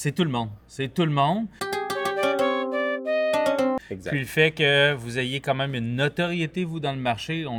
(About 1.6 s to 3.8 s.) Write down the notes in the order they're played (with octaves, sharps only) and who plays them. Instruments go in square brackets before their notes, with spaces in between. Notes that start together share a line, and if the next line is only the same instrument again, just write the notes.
[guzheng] G4
G#4
G4
[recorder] C#5
[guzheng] G4
[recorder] D5
[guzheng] C#4
[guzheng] C4 [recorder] C#5
[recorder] D5
D#5
[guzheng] D4
C#4
C4